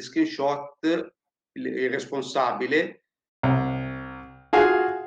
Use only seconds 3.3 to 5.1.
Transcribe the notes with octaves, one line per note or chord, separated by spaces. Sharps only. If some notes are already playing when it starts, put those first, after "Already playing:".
C2
F4 F#4 G#4 F5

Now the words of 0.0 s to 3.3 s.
screenshot, il, il responsabile